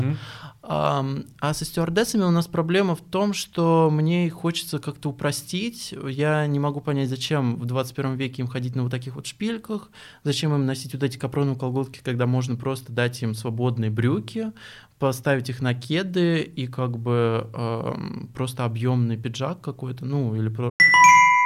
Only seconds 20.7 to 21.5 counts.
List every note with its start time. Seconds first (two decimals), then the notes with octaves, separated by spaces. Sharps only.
20.80 B6
20.94 B5
21.04 D7
21.09 C7